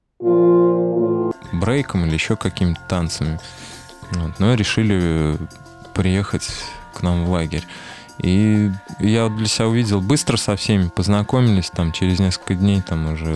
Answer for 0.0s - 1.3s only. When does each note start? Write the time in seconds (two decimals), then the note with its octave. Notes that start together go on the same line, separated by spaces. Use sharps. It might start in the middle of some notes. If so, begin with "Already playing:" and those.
0.23 A#2 F3 F4
0.94 A2 E3 F4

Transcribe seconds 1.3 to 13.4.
брейком или еще какими-то танцами. Вот, но решили приехать к нам в лагерь. И я для себя увидел, быстро со всеми познакомились, там через несколько дней там уже